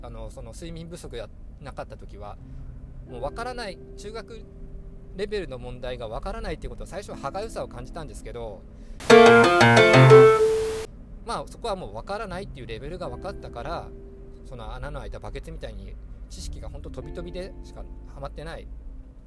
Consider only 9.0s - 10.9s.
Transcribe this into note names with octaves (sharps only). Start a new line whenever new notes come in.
A3 A#3
A#2
F3
A#2
F3 A3
C3
A3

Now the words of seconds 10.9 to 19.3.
まあそこはもう分からないっていうレベルが分かったからその穴の開いたバケツみたいに知識が本当飛び飛びでしかはまってない。